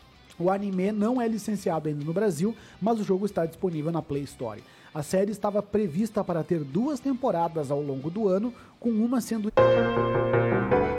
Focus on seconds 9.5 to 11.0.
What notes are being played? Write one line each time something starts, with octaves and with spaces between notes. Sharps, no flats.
A#2 C5
A#3
A#2
A#2
A#2
C2
D2 B4